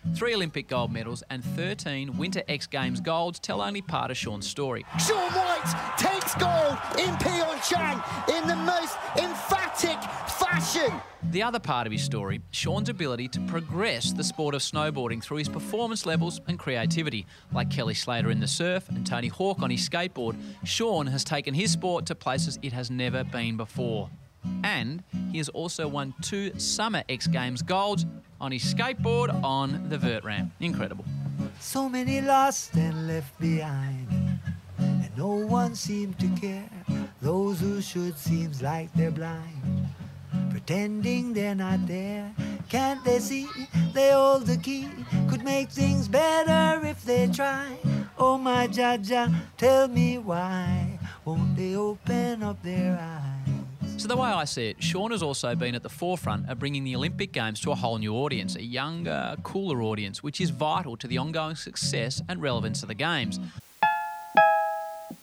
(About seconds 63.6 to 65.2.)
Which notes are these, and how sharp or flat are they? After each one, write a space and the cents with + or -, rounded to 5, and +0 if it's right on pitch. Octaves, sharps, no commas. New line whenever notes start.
F5 +0 A5 -45
E5 -25 G#5 +0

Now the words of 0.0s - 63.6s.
Three Olympic gold medals and 13 Winter X Games golds tell only part of Shaun's story. Shaun White takes gold in Pyeongchang in the most emphatic fashion. The other part of his story, Shaun's ability to progress the sport of snowboarding through his performance levels and creativity. Like Kelly Slater in the surf and Tony Hawk on his skateboard, Shaun has taken his sport to places it has never been before. And he has also won two Summer X Games golds on his skateboard on the vert ramp. Incredible. So many lost and left behind, and no one seemed to care. Those who should seems like they're blind, pretending they're not there. Can't they see they hold the key? Could make things better if they try. Oh my Jaja, tell me why won't they open up their eyes? So, the way I see it, Shaun has also been at the forefront of bringing the Olympic Games to a whole new audience, a younger, cooler audience, which is vital to the ongoing success and relevance of the Games.